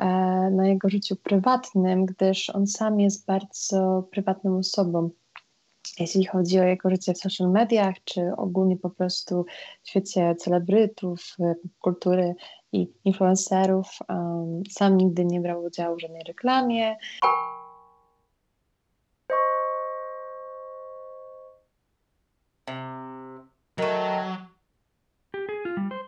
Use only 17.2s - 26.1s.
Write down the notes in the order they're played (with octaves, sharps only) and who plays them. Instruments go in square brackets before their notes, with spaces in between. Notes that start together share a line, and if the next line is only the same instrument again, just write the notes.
[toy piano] A#4 G5 G#5 B5 C#6
[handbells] C5 D#5 C#6
[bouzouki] C3
[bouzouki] D#3 A3 [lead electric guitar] F#3
[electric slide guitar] G4
G#4
F4
G3
C5